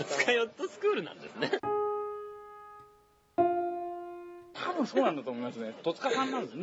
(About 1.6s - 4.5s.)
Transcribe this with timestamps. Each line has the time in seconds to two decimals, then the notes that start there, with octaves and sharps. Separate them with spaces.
1.63 G#4
3.38 F4